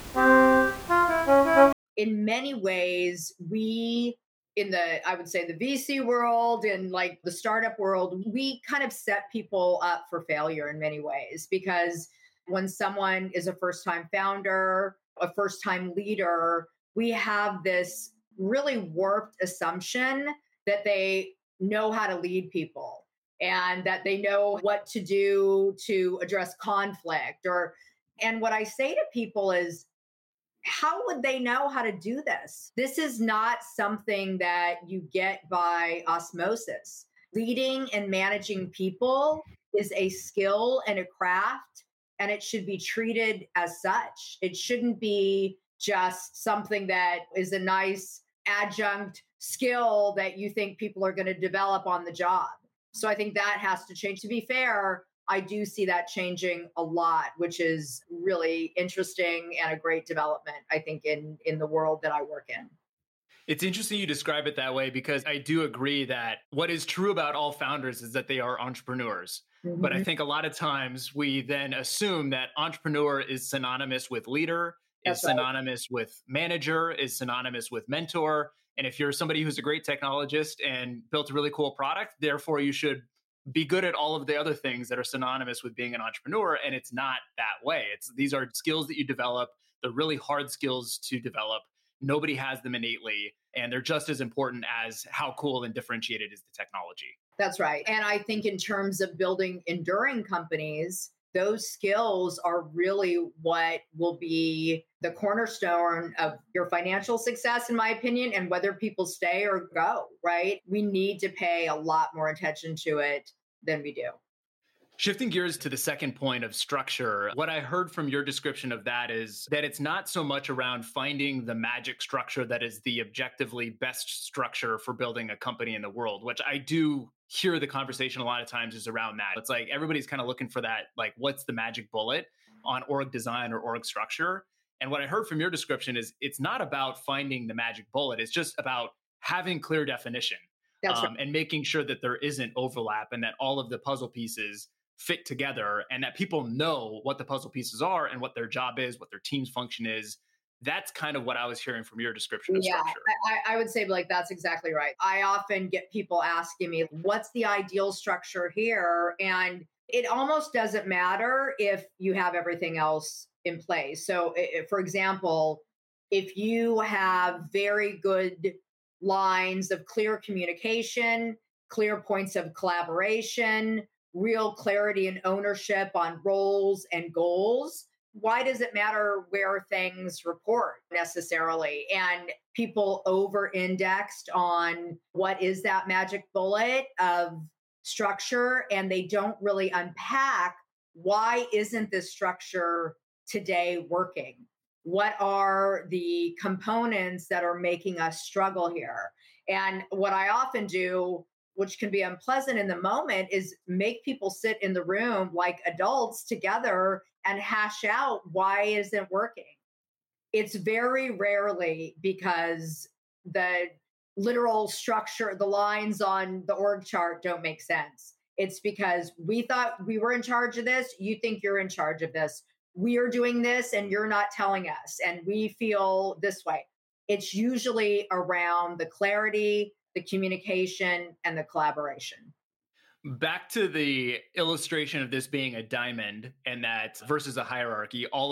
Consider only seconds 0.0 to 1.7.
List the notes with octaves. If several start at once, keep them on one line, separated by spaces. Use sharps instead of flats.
C4 G4
F4
E4
C#4
E4
C#4